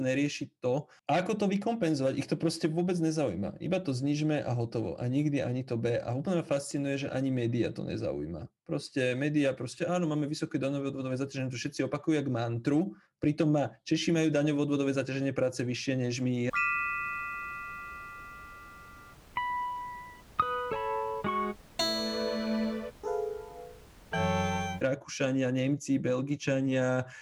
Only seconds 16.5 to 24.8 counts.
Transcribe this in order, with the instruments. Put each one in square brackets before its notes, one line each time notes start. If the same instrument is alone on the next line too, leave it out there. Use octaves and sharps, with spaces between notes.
[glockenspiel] D6 F6 B6 D#7 E7
[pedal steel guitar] B5
B4 D#6
A4 C#5 A5 B5
G#3 F#4 C#6
[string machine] A3 B4 D5 [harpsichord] E4
[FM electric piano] G#4 A4 B4 F5
[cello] F#2 [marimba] E3 [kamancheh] A4 C#5 [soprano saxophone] G5